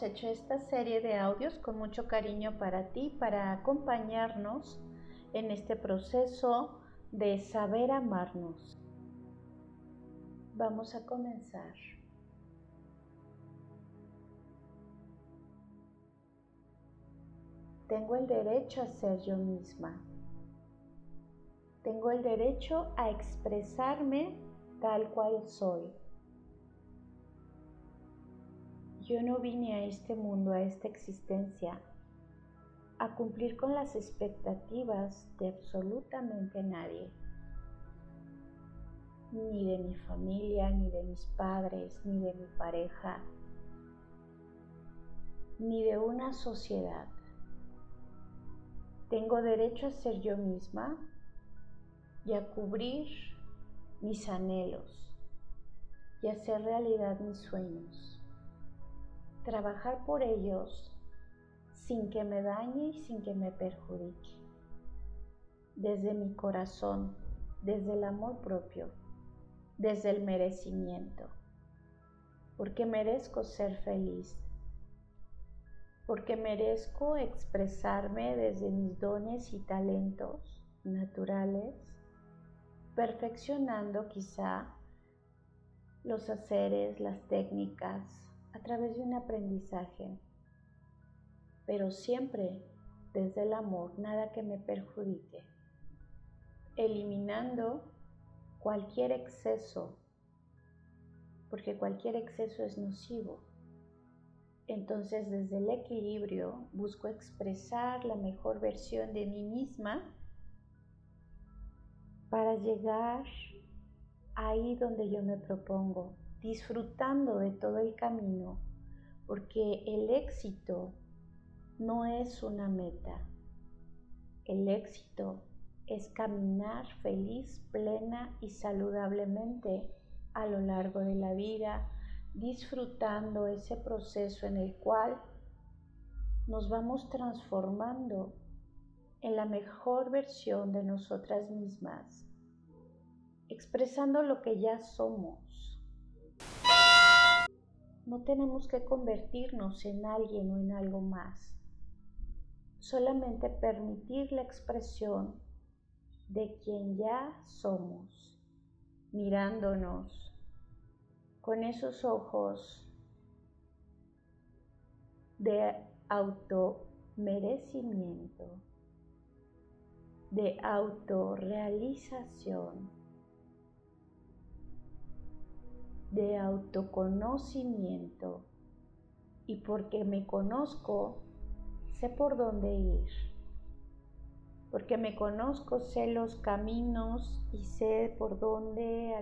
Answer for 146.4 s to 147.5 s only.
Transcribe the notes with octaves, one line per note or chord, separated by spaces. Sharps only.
F5 B5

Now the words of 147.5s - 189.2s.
No tenemos que convertirnos en alguien o en algo más, solamente permitir la expresión de quien ya somos, mirándonos con esos ojos de automerecimiento de autorrealización, de autoconocimiento. Y porque me conozco, sé por dónde ir. Porque me conozco, sé los caminos y sé por dónde a